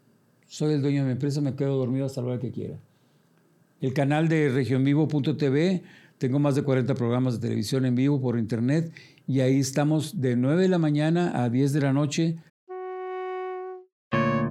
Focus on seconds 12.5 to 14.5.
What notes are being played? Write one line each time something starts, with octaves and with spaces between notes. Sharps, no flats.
F#4
D2 A#2 C#5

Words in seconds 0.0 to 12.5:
Soy el dueño de mi empresa, me quedo dormido hasta la hora que quiera. El canal de regionvivo.tv. Tengo más de 40 programas de televisión en vivo por internet y ahí estamos de 9 de la mañana a 10 de la noche,